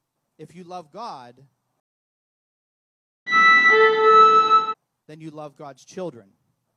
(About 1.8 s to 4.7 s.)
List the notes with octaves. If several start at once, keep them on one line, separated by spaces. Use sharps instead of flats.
E6 B6
A4
E6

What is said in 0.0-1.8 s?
If you love God,